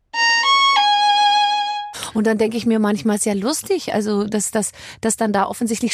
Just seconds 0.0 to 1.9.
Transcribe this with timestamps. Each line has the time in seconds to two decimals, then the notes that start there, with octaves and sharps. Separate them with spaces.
0.15 A#5
0.46 C#6
0.76 G#5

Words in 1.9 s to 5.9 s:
Und dann denke ich mir manchmal, ja lustig, also dass, dass, dass dann da offensichtlich